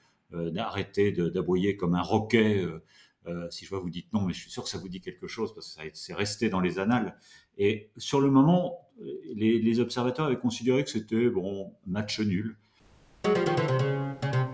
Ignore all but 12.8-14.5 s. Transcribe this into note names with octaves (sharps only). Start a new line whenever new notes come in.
F#3 G#3
F3 G3
D#3 F3
D3 E3
C3
C#3
C#3
C3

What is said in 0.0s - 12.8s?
euh, d'arrêter d'aboyer comme un roquet. Euh, euh, si je vois vous dites non, mais je suis sûr que ça vous dit quelque chose parce que c'est resté dans les annales. Et sur le moment, les, les observateurs avaient considéré que c'était bon match nul.